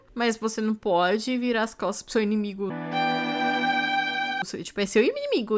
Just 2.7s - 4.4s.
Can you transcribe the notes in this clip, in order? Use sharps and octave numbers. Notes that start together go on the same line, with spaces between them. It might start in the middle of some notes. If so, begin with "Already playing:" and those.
Already playing: E3 B3 D4
G5